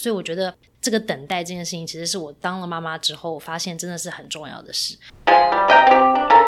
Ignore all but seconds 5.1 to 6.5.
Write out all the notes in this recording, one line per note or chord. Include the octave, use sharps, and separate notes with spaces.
F3 G#3 G#4
G3
C3 D#5 G5 A#5
C4 G4
D4
C#3 A4 A#4